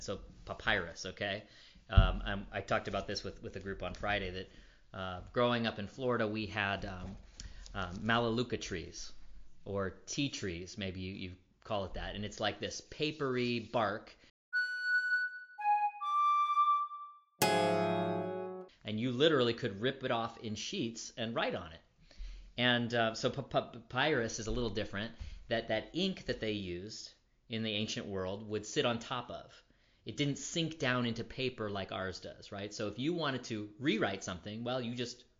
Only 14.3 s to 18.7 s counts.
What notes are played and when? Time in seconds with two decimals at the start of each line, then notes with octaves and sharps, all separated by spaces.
14.54 F#6
15.59 G#5
16.02 D6
17.42 G#2 F3 F#3 G#4 E5